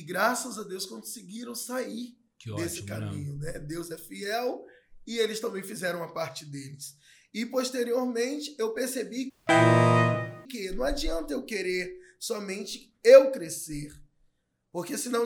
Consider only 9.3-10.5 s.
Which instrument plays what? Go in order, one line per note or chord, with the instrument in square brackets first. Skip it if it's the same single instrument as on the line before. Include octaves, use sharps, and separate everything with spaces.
[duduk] A#2 [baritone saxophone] E3 [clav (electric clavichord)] E4 G5 [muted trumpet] D#5